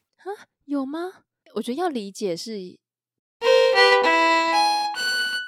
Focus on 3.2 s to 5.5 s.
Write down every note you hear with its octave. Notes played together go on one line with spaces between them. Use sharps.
A#4 C5
G4 B4
E4
G#5
F#6